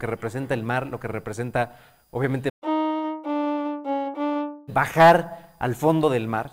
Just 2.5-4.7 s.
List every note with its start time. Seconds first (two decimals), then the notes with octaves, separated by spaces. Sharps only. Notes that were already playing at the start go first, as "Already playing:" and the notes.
2.64 D#4
3.25 D4
3.86 C#4
4.16 D4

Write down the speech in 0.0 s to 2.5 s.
que representa el mar, lo que representa obviamente